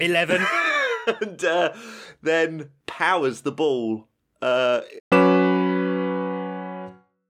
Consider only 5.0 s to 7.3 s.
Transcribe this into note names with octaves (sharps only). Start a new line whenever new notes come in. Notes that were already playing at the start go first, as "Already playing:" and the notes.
F#3 C#4 B4 D6 E7